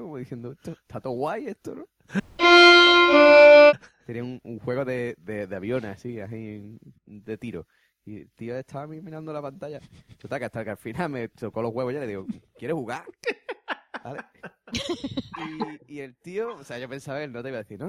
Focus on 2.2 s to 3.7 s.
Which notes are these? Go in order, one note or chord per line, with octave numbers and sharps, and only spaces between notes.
F4
D4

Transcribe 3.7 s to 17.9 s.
tenía un, un juego de, de, de aviones, así, así, de tiro. Y el tío estaba a mí mirando la pantalla. Total, que hasta que al final me tocó los huevos ya le digo, ¿quieres jugar? ¿Vale? Y, y el tío, o sea, yo pensaba, él no te iba a decir, no,